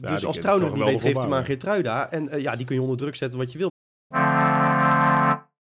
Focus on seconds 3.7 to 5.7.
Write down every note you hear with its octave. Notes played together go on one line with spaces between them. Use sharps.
D3 F3 A3 C4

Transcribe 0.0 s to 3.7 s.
Ja, dus als Trouwen niet weet, geeft hij maar opbouwen. Geertruida. En eh, ja, die kun je onder druk zetten wat je wil.